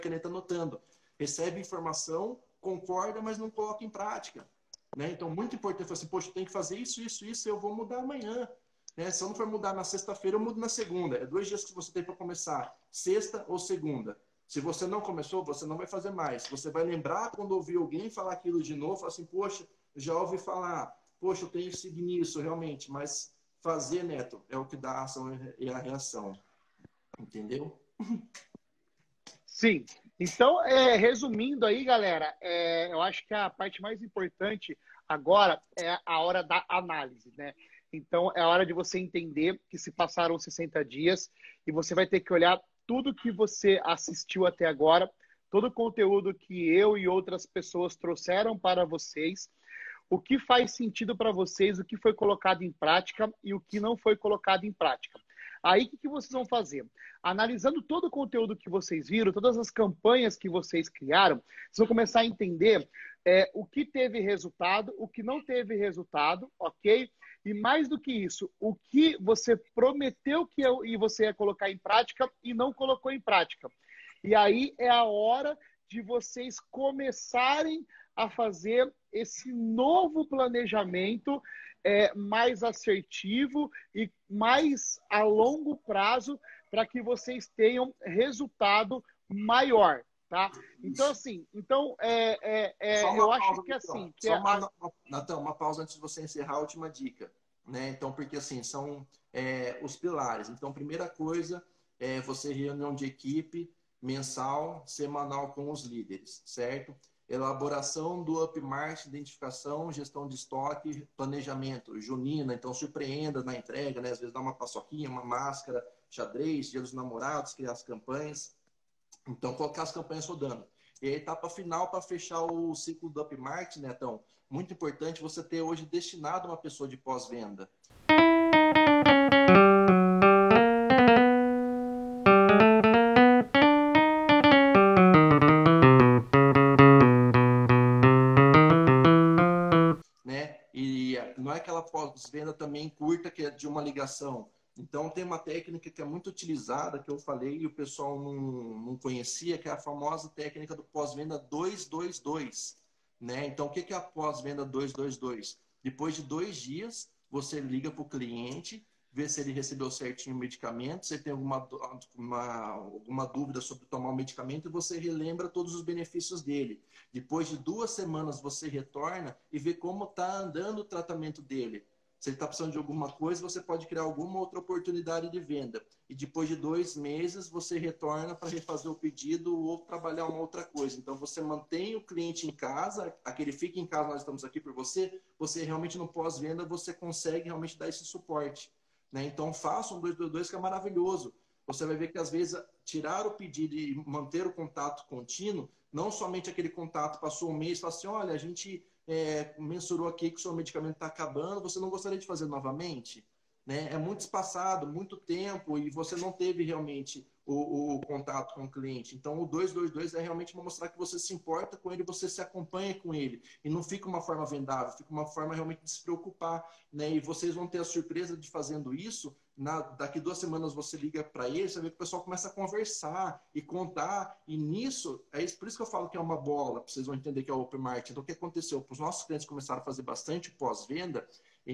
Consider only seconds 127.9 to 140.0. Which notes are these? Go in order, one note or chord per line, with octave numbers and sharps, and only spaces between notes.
D#4
E4
D#4
D#4
D4
D4
C#4
C#4
F#3
G3
F#3
G3
A3
A#3
C4
B3
A#3
B3
G3
G#3
A3
A3
A#3
B3
C#4
D4
D#4
D4
D4
C#4
G3
F#3
D#3
D3
D3
D#3
E3
C3
B2
C#3
C#3
C#3
B2
B2
B2
C3
C#3
D#3
E3
C3
E3
F3
E3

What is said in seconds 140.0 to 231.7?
né? E não é aquela pós-venda também curta que é de uma ligação, então, tem uma técnica que é muito utilizada, que eu falei e o pessoal não, não conhecia, que é a famosa técnica do pós-venda 222. Né? Então, o que é a pós-venda 222? Depois de dois dias, você liga para o cliente, vê se ele recebeu certinho o medicamento, se tem alguma, uma, alguma dúvida sobre tomar o medicamento, e você relembra todos os benefícios dele. Depois de duas semanas, você retorna e vê como está andando o tratamento dele se ele está precisando de alguma coisa, você pode criar alguma outra oportunidade de venda. E depois de dois meses, você retorna para refazer o pedido ou trabalhar uma outra coisa. Então, você mantém o cliente em casa, aquele fica em casa, nós estamos aqui por você. Você realmente no pós-venda, você consegue realmente dar esse suporte. Né? Então, faça um 222 que é maravilhoso. Você vai ver que às vezes tirar o pedido e manter o contato contínuo, não somente aquele contato passou um mês, fala assim, olha, a gente é, mensurou aqui que o seu medicamento está acabando, você não gostaria de fazer novamente? Né? É muito espaçado, muito tempo, e você não teve realmente o, o, contato com o cliente. Então, o 222 é realmente mostrar que você se importa com ele, você se acompanha com ele. E não fica uma forma vendável, fica uma forma realmente de se preocupar. Né? E vocês vão ter a surpresa de fazendo isso. Na, daqui duas semanas você liga para ele, você vê que o pessoal começa a conversar e contar. E nisso, é isso, por isso que eu falo que é uma bola, vocês vão entender que é o Open Marketing. Então, o que aconteceu? Os nossos clientes começaram a fazer bastante pós-venda